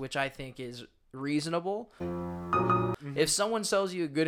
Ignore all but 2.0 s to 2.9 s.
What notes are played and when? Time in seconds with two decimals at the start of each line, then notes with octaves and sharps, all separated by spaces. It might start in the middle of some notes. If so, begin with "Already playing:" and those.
Already playing: F2 F3
2.53 A#1 A#2 F#3 D#6
2.70 D#6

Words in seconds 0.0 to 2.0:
which I think is reasonable.